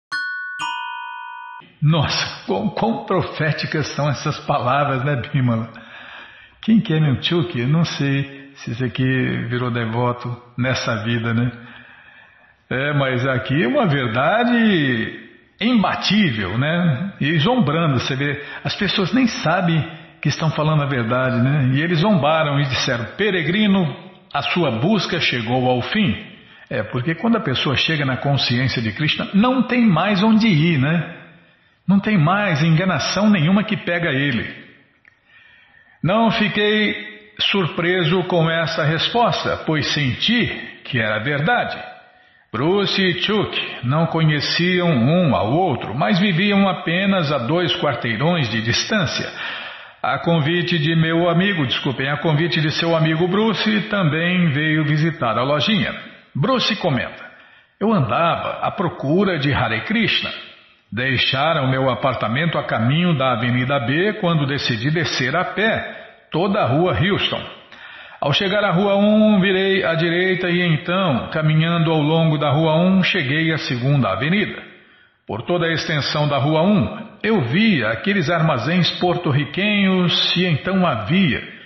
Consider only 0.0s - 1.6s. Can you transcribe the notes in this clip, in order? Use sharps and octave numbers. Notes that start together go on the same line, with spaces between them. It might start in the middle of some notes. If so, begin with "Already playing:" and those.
C#6 F#6 A6
A#5 B5 D6 D#7 F7 G7